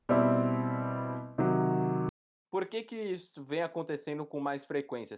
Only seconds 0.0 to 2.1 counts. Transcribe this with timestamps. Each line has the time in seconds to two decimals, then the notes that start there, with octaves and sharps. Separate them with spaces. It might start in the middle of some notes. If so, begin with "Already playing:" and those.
0.09 B2 G3 C4 E4
1.38 C3 D#3 F#3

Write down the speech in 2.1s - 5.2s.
Por que, que isso vem acontecendo com mais frequência?